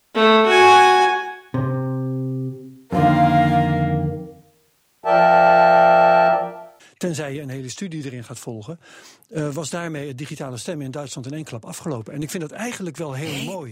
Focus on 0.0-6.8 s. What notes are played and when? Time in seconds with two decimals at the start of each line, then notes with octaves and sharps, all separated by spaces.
0.15 A3
0.46 F#4 G#5
1.54 C3
2.92 F2 D3 D#3 A#3 F5
5.04 F3 A#4 D5 E5 G5 A5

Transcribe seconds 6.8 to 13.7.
tenzij je een hele studie erin gaat volgen, uh, was daarmee het digitale stemmen in Duitsland in één klap afgelopen. En ik vind dat eigenlijk wel heel hey, mooi.